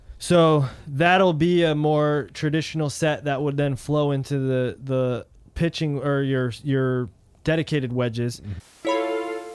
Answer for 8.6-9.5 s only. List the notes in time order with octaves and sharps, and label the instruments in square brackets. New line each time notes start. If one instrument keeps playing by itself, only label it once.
[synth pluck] E4 C#5 B5 [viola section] F4 A4 F5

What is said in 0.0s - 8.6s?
So that'll be a more traditional set that would then flow into the the pitching or your your dedicated wedges.